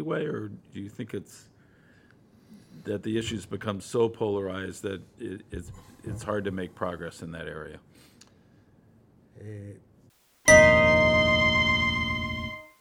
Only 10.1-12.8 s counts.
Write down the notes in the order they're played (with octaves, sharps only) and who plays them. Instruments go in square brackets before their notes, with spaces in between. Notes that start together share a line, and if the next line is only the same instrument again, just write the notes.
[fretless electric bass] F1 A#1 D#2 [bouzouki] D#4 [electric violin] C6 [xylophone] B6